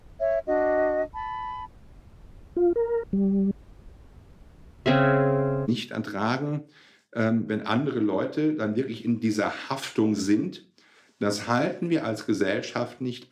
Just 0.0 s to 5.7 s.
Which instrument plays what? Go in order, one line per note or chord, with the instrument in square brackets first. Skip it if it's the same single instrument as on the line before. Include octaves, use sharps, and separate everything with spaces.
[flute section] C#5 E5
D4 F#4 D#5
A5 B5
[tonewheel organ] F4
A#4
G3
[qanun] C#3 C4 G#4 E5